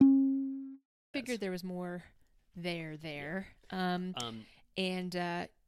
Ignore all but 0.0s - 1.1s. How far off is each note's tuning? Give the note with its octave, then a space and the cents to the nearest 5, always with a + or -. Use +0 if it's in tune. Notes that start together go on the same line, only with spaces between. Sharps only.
C#4 -45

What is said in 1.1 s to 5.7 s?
figured there was more there there. Um, Um, and uh,